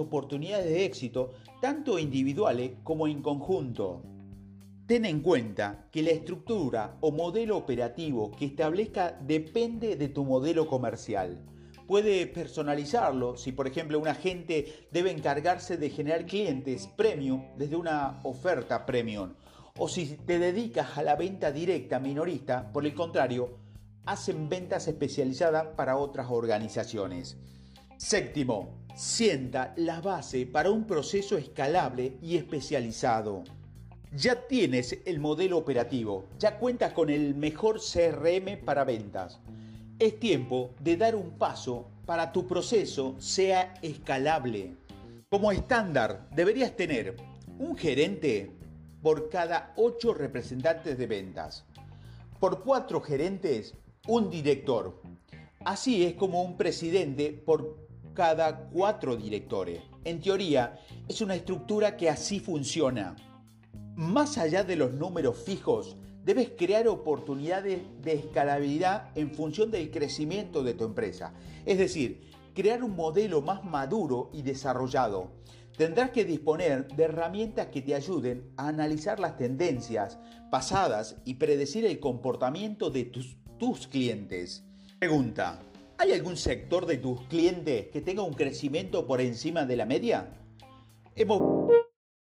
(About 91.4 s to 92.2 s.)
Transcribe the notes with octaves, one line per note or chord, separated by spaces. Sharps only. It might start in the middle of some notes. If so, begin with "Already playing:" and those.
Already playing: F2 C3 D#3 G3
A#4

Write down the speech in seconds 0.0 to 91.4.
oportunidades de éxito tanto individuales como en conjunto. Ten en cuenta que la estructura o modelo operativo que establezca depende de tu modelo comercial. Puede personalizarlo si por ejemplo un agente debe encargarse de generar clientes premium desde una oferta premium o si te dedicas a la venta directa minorista, por el contrario, hacen ventas especializadas para otras organizaciones. Séptimo, sienta la base para un proceso escalable y especializado. Ya tienes el modelo operativo, ya cuentas con el mejor CRM para ventas. Es tiempo de dar un paso para tu proceso sea escalable. Como estándar, deberías tener un gerente por cada 8 representantes de ventas. Por 4 gerentes, un director. Así es como un presidente por cada 4 directores. En teoría, es una estructura que así funciona. Más allá de los números fijos, debes crear oportunidades de escalabilidad en función del crecimiento de tu empresa. Es decir, crear un modelo más maduro y desarrollado. Tendrás que disponer de herramientas que te ayuden a analizar las tendencias pasadas y predecir el comportamiento de tus, tus clientes. Pregunta, ¿hay algún sector de tus clientes que tenga un crecimiento por encima de la media? Hemos